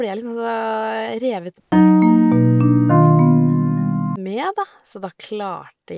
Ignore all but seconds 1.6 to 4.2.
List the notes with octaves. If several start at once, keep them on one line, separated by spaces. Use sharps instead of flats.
F#3 D#4
A#3
B2
D4
D#3 F4
B3
G3
G3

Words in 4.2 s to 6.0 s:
med, da. Så da klarte